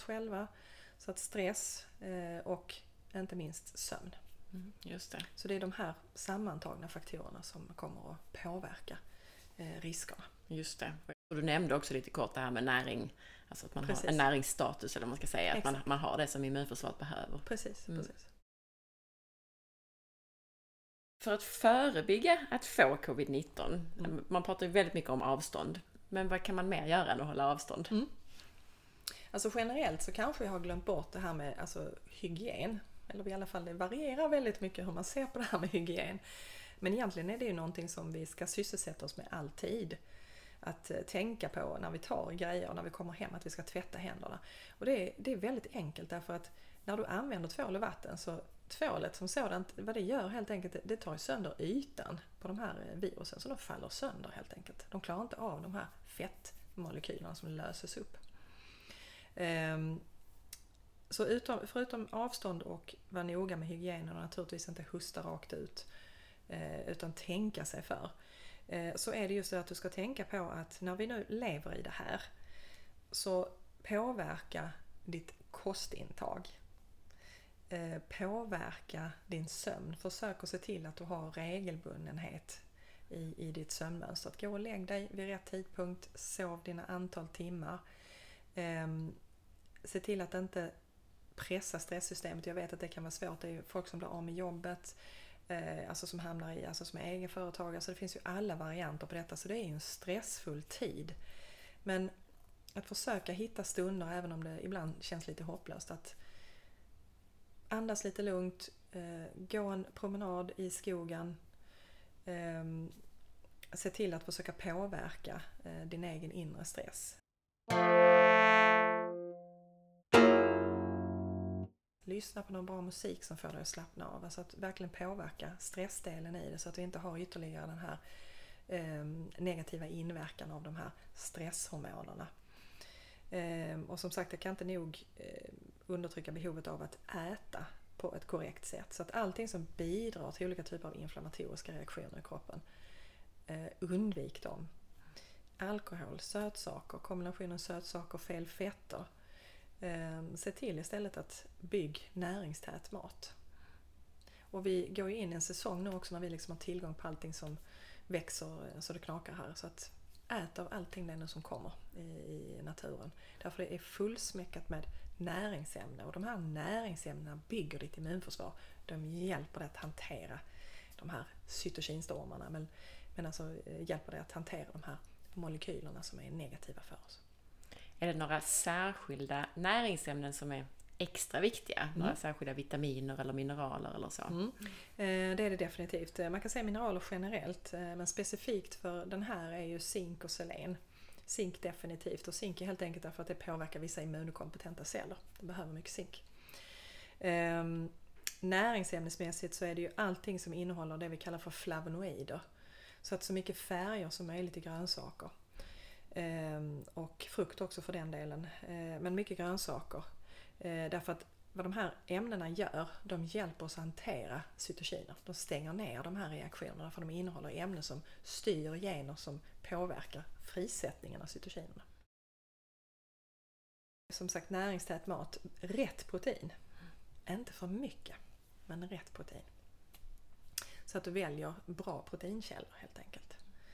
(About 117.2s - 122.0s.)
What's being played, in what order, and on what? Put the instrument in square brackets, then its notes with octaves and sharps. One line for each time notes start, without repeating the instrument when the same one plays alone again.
[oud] F3 [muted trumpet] A3
[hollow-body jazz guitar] F#2 F#3 A#3 E4 F4 G#4